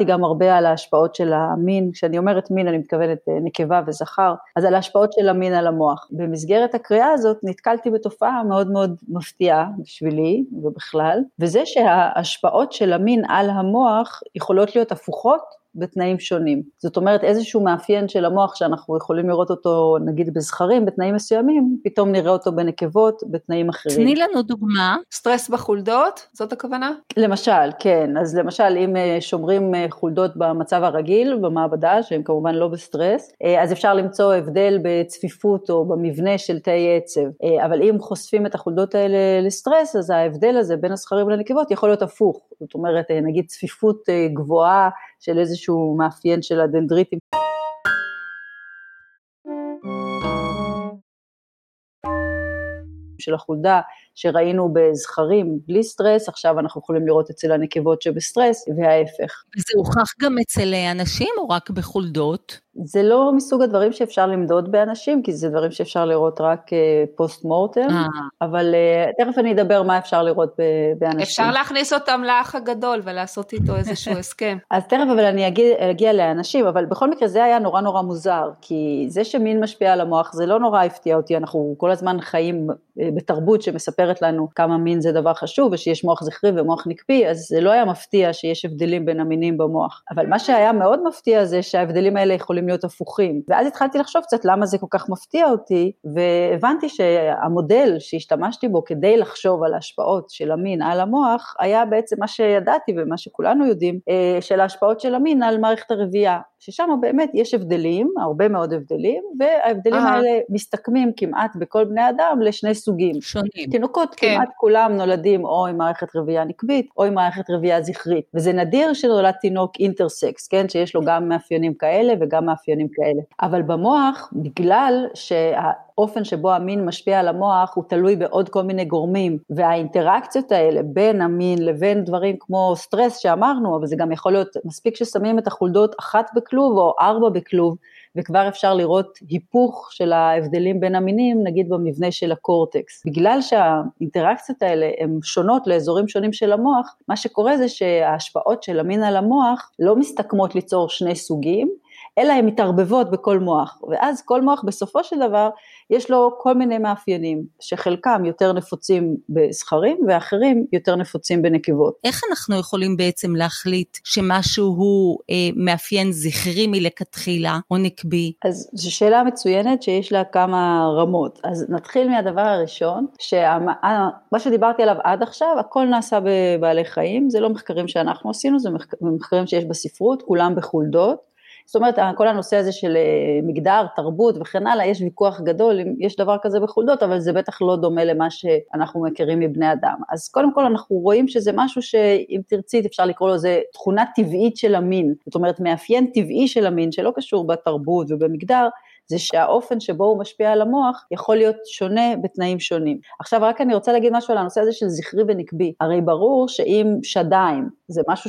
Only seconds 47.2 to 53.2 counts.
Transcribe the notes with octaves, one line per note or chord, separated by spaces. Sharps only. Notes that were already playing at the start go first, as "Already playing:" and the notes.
D#5 A#5
F6 G6 G#6
D4 F4
C3 G3 C#6
C#2 E3 D#4
G#3
E2 D#4 D5 C6